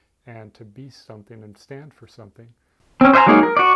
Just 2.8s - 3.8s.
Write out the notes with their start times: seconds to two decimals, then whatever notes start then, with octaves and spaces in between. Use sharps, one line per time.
3.01 C4 C#4
3.13 C5 D#5 E5 G#5 A#5
3.26 F#3 G#3 A#3 D#4 G#4
3.43 A#4
3.57 F#4 D5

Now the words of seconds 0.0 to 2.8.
and to be something and stand for something.